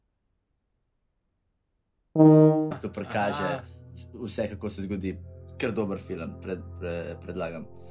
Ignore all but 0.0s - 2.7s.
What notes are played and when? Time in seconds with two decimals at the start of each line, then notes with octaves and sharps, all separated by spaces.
2.16 D#3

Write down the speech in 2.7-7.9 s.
bistvu prikaže aha. vse, kako se zgodi. Kar dober film, pred, pre, predlagam.